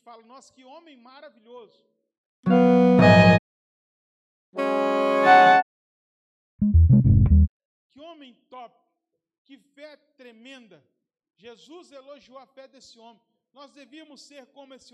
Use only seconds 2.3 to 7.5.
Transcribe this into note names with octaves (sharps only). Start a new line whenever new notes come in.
F#3 B3 F5
A#1 G#2 F3 D#5 G#5
F#3 G#3 C#4
F#5 A5
G#3
E2
C3 G#3
F1 G#2 C3
D#2 G3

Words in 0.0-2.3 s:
fala: nossa, que homem maravilhoso,